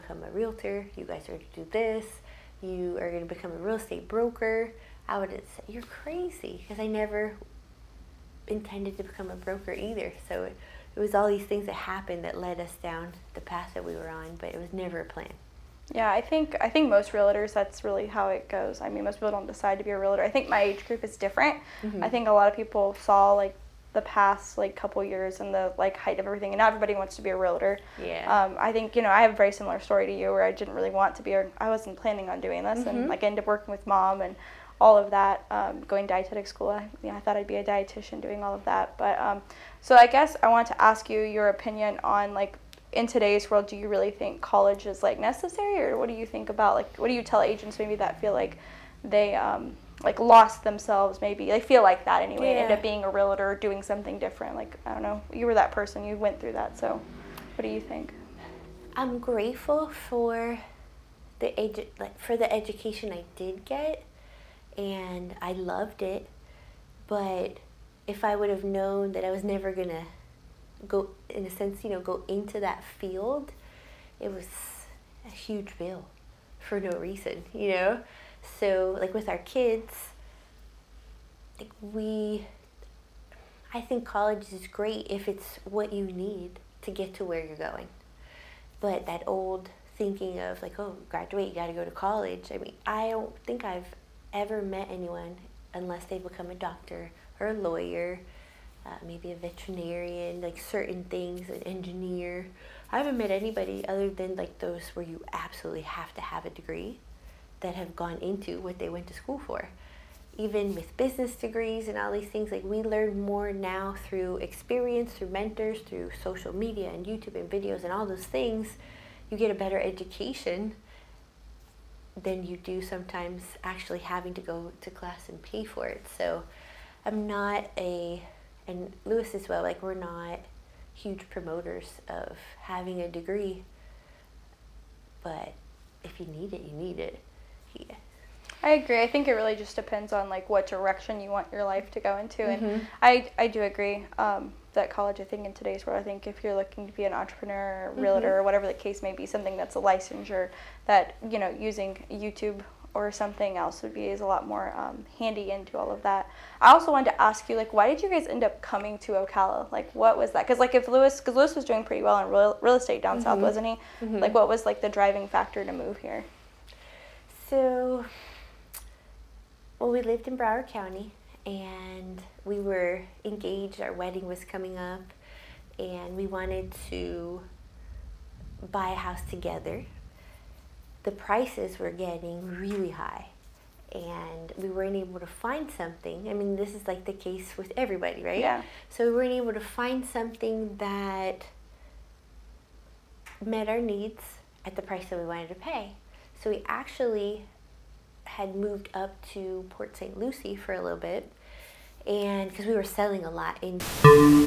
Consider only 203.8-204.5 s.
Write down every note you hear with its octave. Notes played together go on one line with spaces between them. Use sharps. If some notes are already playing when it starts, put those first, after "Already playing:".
D3